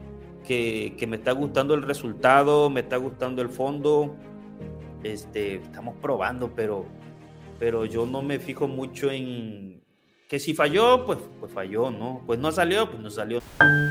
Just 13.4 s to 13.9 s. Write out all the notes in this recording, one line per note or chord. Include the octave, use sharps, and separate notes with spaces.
D3 G6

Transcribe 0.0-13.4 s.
Que, que me está gustando el resultado, me está gustando el fondo este, estamos probando, pero, pero yo no me fijo mucho en que si falló, pues, pues falló, ¿no? Pues no salió, pues no salió,